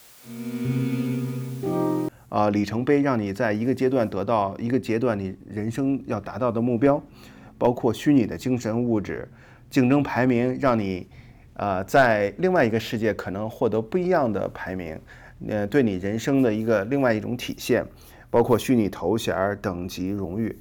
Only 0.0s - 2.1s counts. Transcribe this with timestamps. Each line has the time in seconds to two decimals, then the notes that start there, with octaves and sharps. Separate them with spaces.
0.25 B2 A#3 B3
0.65 C3
1.63 F3 D#4 G4